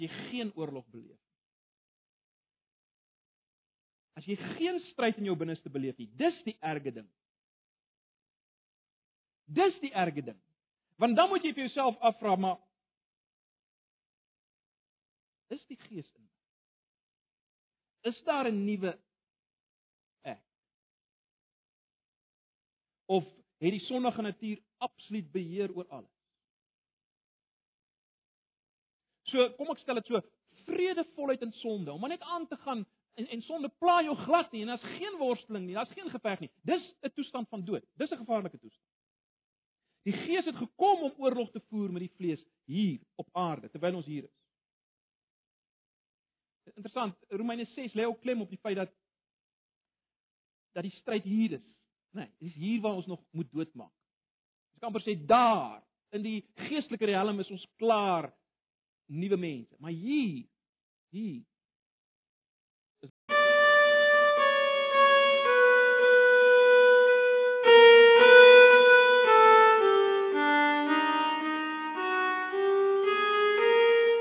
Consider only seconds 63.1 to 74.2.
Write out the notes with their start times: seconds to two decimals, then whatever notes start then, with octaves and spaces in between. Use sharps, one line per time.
63.31 D5
64.38 C#5
64.92 C#5
65.47 B4
66.01 B4
67.64 A#4
68.17 B4
68.72 B4
69.26 A4
69.80 G4
70.33 D4
70.88 D#4
71.42 D#4
71.97 F#4
72.51 G4
73.05 G#4
73.59 A#4